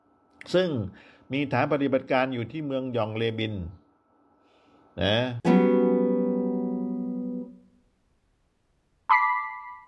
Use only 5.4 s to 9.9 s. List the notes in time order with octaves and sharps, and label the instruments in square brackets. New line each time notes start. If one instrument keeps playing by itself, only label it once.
[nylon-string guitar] F#3 G3 B3 C#4 F#4 G#4
[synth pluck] A5 B5 D6 B6 C7